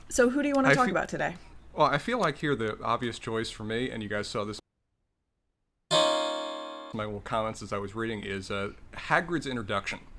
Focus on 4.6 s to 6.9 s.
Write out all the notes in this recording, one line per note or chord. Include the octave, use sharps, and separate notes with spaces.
A#3 C#4 D#4 F4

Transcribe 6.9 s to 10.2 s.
in my little comments as I was reading, is uh, Hagrid's introduction.